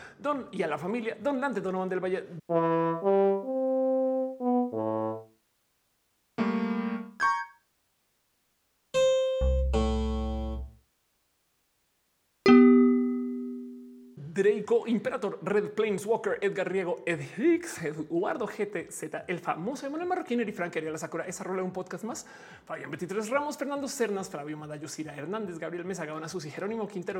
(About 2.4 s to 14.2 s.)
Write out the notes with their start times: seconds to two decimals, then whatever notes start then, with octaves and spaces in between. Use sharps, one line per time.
2.50 E3
3.03 G3
3.44 C4
4.40 B3
4.73 A2
6.38 G3 A3 A#3
7.20 A#5 C#6 G6 G#6
8.94 C5
9.41 C2
9.74 A2
12.46 B3 G4